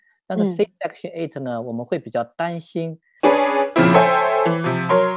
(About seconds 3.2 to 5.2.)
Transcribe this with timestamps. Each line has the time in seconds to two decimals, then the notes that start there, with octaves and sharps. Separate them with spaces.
3.23 C#4 D4 G#4 B4
3.76 F2 A#2 C#3 F3 C4 E4
3.94 A4 C5 C#5 E5 G5 G#5
4.45 E3
4.64 C3 F3
4.89 F#3 A#4 C#5 C6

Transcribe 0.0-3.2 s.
但是非 Section Eight 呢，我们会比较担心，